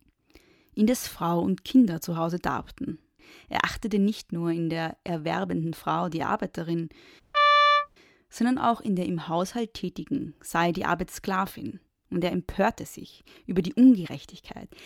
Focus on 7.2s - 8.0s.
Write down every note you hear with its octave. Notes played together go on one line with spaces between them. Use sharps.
D5